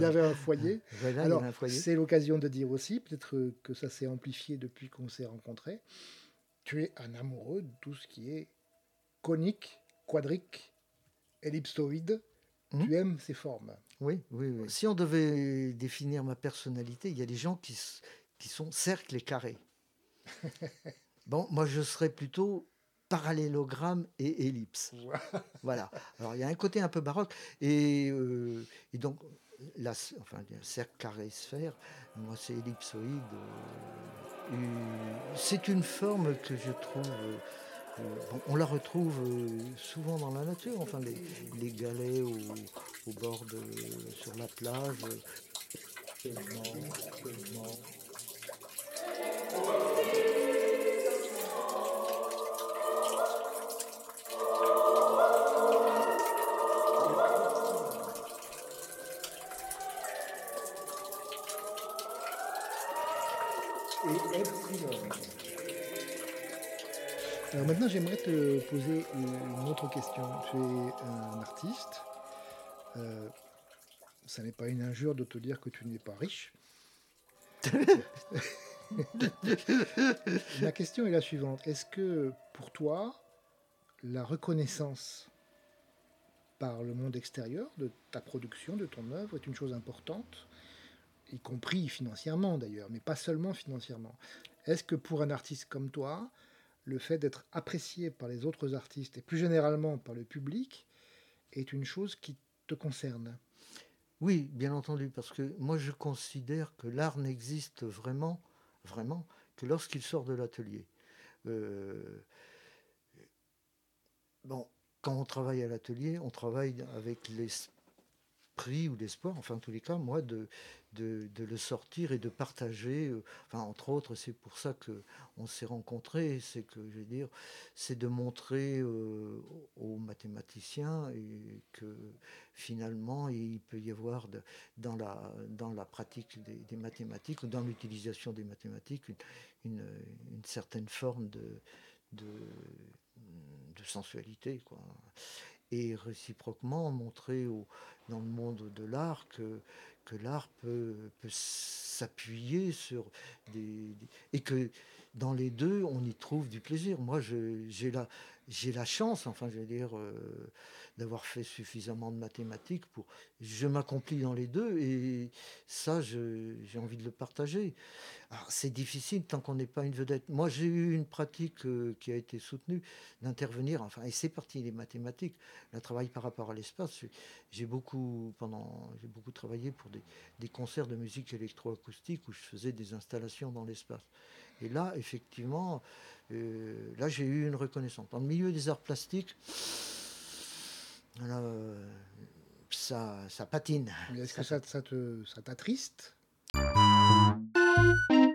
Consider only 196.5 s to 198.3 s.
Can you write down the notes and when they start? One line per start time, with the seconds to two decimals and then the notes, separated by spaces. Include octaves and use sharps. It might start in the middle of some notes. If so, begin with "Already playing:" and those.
196.54 C#2 D5 D7
196.75 G#2 B5
197.10 A2
197.55 F4 A5 F#6
197.77 A1
198.10 C4 D#4 A#5